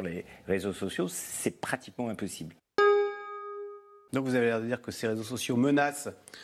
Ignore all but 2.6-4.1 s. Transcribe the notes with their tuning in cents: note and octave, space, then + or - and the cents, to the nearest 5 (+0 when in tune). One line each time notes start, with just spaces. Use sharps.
G#4 -30 D#6 +0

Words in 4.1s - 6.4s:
Donc vous avez l'air de dire que ces réseaux sociaux menacent